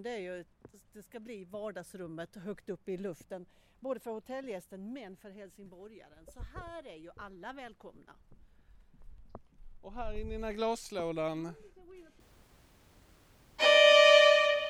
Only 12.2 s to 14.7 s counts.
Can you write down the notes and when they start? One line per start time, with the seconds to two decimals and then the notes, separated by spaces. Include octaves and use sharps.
13.59 D5 D#5